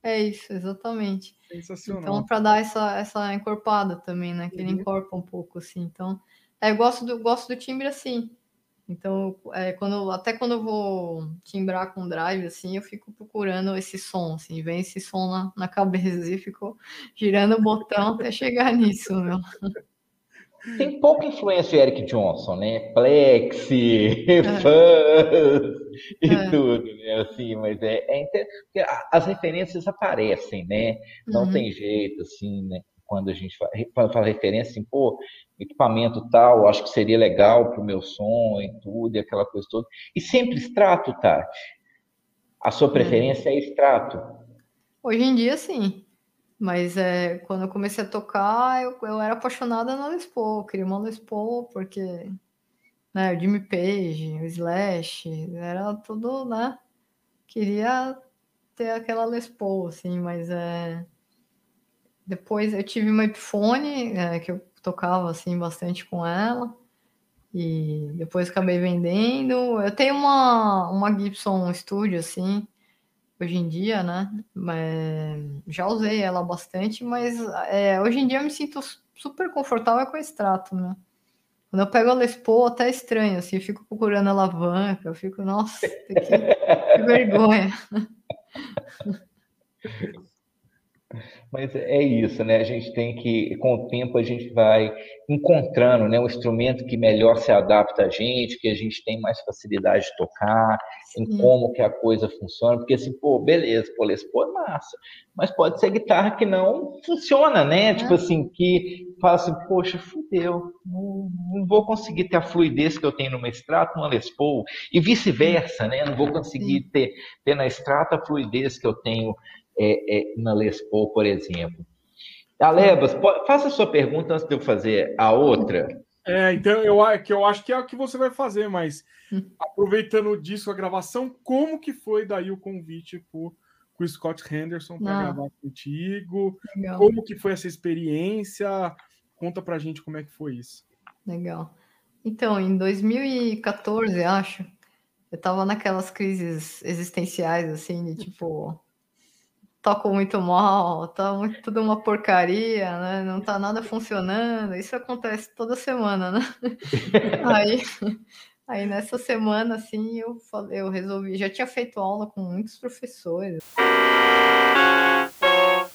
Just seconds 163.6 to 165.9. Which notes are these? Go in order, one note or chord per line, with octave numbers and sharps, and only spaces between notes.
F#2 B2 A#3 G4 B5
C#3 F3 C#4 F#4
F3 F#3 C#5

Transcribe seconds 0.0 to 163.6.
É, é isso, exatamente. Sensacional. Então, para dar essa, essa encorpada também, né? Que ele uhum. encorpa um pouco, assim. Então, é, eu gosto do, gosto do timbre assim. Então, é, quando, até quando eu vou timbrar com drive, assim, eu fico procurando esse som, assim, vem esse som na, na cabeça e fico girando o botão até chegar nisso, meu. Tem pouca influência de Eric Johnson, né? Plexi, é. fãs e é. tudo, né? Assim, mas é, é inter... as referências aparecem, né? Não uhum. tem jeito, assim, né? Quando a gente fala, referência, assim, pô, equipamento tal, acho que seria legal para o meu som e tudo, e aquela coisa toda. E sempre extrato, Tati. A sua é. preferência é, é extrato? Hoje em dia, sim. Mas é, quando eu comecei a tocar, eu, eu era apaixonada na Les Paul. queria uma Les Paul porque né, o Jimmy Page, o Slash, era tudo, né? Queria ter aquela Les Paul, assim, mas é... Depois eu tive uma Epiphone, é, que eu tocava assim bastante com ela. E depois acabei vendendo. Eu tenho uma, uma Gibson Studio, assim, hoje em dia, né? É, já usei ela bastante, mas é, hoje em dia eu me sinto super confortável com o extrato, né? Quando eu pego a Les Paul, até é estranho, assim, eu fico procurando a alavanca, eu fico, nossa, que, que vergonha. Mas é isso, né? A gente tem que, com o tempo, a gente vai encontrando né, um instrumento que melhor se adapta a gente, que a gente tem mais facilidade de tocar, Sim. em como que a coisa funciona. Porque assim, pô, beleza, pô, Les Paul é massa. Mas pode ser guitarra que não funciona, né? É. Tipo assim, que fala assim, poxa, fudeu, não, não, vou conseguir ter a fluidez que eu tenho numa Strata, numa Les Paul, e vice-versa, né? Não vou conseguir ter, ter na Strata a fluidez que eu tenho é, é, na Les Paul, por exemplo. Alebas, faça a sua pergunta antes de eu fazer a outra. É, então eu, que eu acho que é o que você vai fazer, mas aproveitando disso, a gravação, como que foi daí o convite para o Scott Henderson para ah. gravar contigo? Legal. Como que foi essa experiência? Conta pra gente como é que foi isso. Legal. Então, em 2014, acho, eu tava naquelas crises existenciais, assim, de tipo, toco muito mal, tá muito, tudo uma porcaria, né? Não tá nada funcionando. Isso acontece toda semana, né? aí, aí nessa semana, assim, eu falei, eu resolvi, já tinha feito aula com muitos professores,